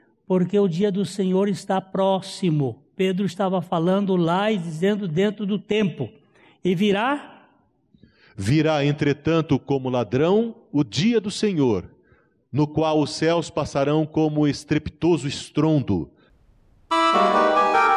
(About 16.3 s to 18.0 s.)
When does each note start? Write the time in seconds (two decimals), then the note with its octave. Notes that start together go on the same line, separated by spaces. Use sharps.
16.91 E4 B5 D6 E6
17.13 G3 G#3 A#3 F#4
17.34 D#4 G4 B4
17.56 G4 G#5
17.74 A4 A#4 G5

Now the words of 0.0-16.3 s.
porque o dia do Senhor está próximo. Pedro estava falando lá e dizendo dentro do tempo. E virá Virá, entretanto, como ladrão o dia do Senhor, no qual os céus passarão como estrepitoso estrondo,